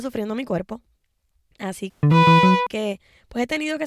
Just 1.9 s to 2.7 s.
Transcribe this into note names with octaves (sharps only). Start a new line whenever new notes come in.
D3
E3 B4
E3
F#3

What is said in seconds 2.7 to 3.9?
que, pues he tenido que